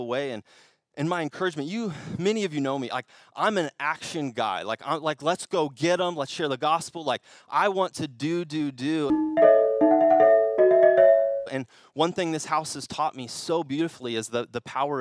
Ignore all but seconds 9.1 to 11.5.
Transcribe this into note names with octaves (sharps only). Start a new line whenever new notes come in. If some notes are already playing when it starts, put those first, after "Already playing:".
Already playing: D#4
E5
A4 C#5 D#5
D#4 E5
F#5
E5
F#5
A4 C#5 E5
F#4 D#5
E5
D#5
C#5 E5